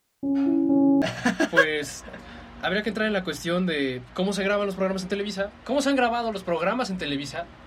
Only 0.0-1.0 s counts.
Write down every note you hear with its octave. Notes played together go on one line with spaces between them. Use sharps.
C#4
E4
C#4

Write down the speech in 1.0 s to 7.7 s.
Pues habría que entrar en la cuestión de cómo se graban los programas en Televisa, cómo se han grabado los programas en Televisa